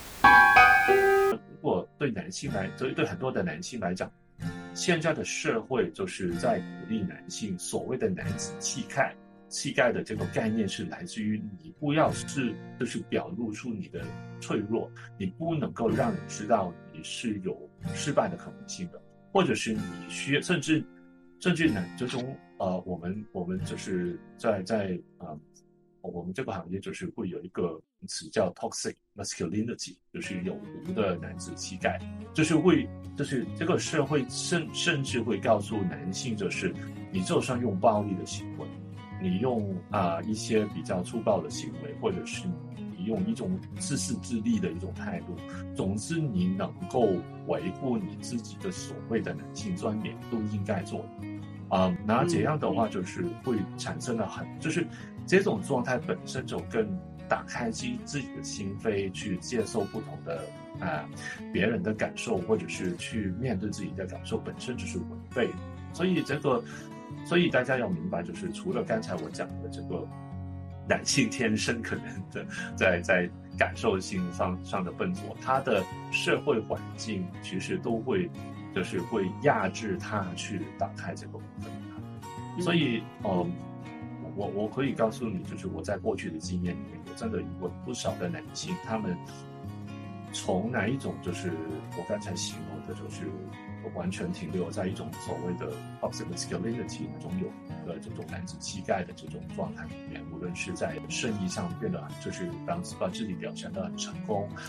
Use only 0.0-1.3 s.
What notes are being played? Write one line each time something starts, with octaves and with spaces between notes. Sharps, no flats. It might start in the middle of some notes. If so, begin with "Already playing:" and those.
G5 G#5 B5 C#6 G6 G#6
F#5 G5 D#6 D7 D#7
G4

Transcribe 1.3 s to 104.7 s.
如果对男性来，对对很多的男性来讲，现在的社会就是在鼓励男性所谓的男子气概。气概的这个概念是来自于你不要是就是表露出你的脆弱，你不能够让人知道你是有失败的可能性的，或者是你需要甚至甚至呢，这种呃，我们我们就是在在啊，我们这个行业就是会有一个词叫 toxic masculinity，就是有毒的男子气概，就是会就是这个社会甚甚至会告诉男性，就是你就算用暴力的行为。你用啊一些比较粗暴的行为，或者是你用一种自私自利的一种态度，总之你能够维护你自己的所谓的男性尊严，都应该做的啊。那这样的话，就是会产生了很，就是这种状态本身就更打开自自己的心扉，去接受不同的啊别人的感受，或者是去面对自己的感受，本身就是违背的。所以这个。所以大家要明白，就是除了刚才我讲的这个男性天生可能的在在感受性上上的笨拙，他的社会环境其实都会就是会压制他去打开这个部分。所以，嗯，我我可以告诉你，就是我在过去的经验里面，我真的遇过不少的男性，他们从哪一种就是我刚才形容的，就是。完全停留在一种所谓的 toxic masculinity 那种有 的这种男子气概的这种状态里面，无论是在生意上变得就是让把自己表现得很成功，